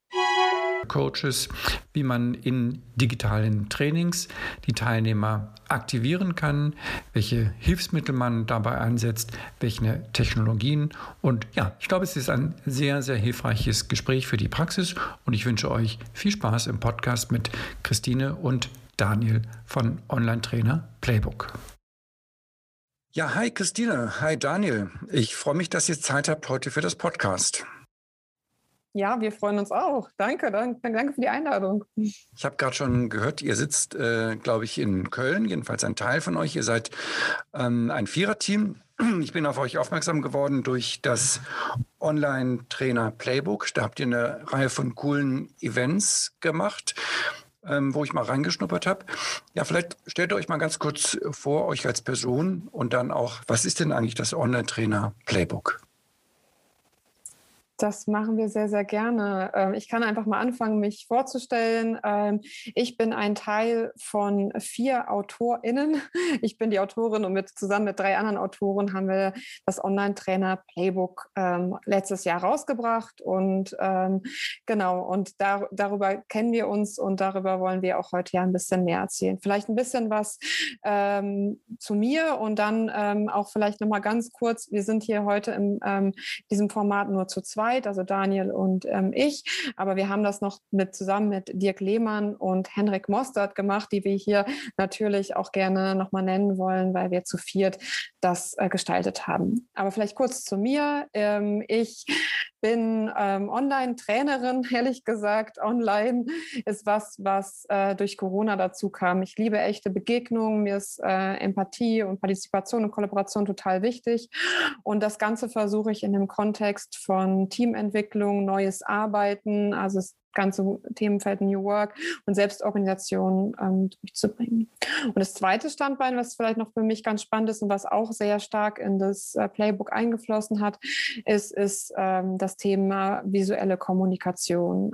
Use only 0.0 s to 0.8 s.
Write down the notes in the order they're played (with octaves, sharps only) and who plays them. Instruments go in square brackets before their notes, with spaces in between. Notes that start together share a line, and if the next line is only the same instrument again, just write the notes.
[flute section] F#4 [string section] G#5 B5
[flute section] F#4
E5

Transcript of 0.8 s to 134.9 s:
Coaches, wie man in digitalen Trainings die Teilnehmer aktivieren kann, welche Hilfsmittel man dabei einsetzt, welche Technologien. Und ja, ich glaube, es ist ein sehr, sehr hilfreiches Gespräch für die Praxis und ich wünsche euch viel Spaß im Podcast mit Christine und Daniel von Online-Trainer Playbook. Ja, hi Christine, hi Daniel. Ich freue mich, dass ihr Zeit habt heute für das Podcast. Ja, wir freuen uns auch. Danke, danke, danke für die Einladung. Ich habe gerade schon gehört, ihr sitzt, äh, glaube ich, in Köln, jedenfalls ein Teil von euch. Ihr seid ähm, ein Viererteam. Ich bin auf euch aufmerksam geworden durch das Online-Trainer Playbook. Da habt ihr eine Reihe von coolen Events gemacht, ähm, wo ich mal reingeschnuppert habe. Ja, vielleicht stellt euch mal ganz kurz vor, euch als Person und dann auch, was ist denn eigentlich das Online-Trainer Playbook? Das machen wir sehr, sehr gerne. Ähm, ich kann einfach mal anfangen, mich vorzustellen. Ähm, ich bin ein Teil von vier AutorInnen. Ich bin die Autorin und mit, zusammen mit drei anderen Autoren haben wir das Online-Trainer Playbook ähm, letztes Jahr rausgebracht. Und genau, und da, darüber kennen wir uns und darüber wollen wir auch heute ja ein bisschen mehr erzählen. Vielleicht ein bisschen was zu mir und dann auch vielleicht nochmal ganz kurz. Wir sind hier heute in diesem Format nur zu zweit zweit, also Daniel und ähm, ich. Aber wir haben das noch mit zusammen mit Dirk Lehmann und Henrik Mostert gemacht, die wir hier natürlich auch gerne nochmal nennen wollen, weil wir zu viert das äh, gestaltet haben. Aber vielleicht kurz zu mir. Ähm, ich bin ähm, Online-Trainerin, ehrlich gesagt. Online ist was, was äh, durch Corona dazu kam. Ich liebe echte Begegnungen. Mir ist äh, Empathie und Partizipation und Kollaboration total wichtig. Und das Ganze versuche ich in dem Kontext von Teamentwicklung, neues Arbeiten, also es ganze Themenfeld New Work und Selbstorganisation ähm, durchzubringen. Und das zweite Standbein, was vielleicht noch für mich ganz spannend ist und was auch sehr stark in das äh, Playbook eingeflossen hat, ist, ist ähm, das Thema visuelle Kommunikation.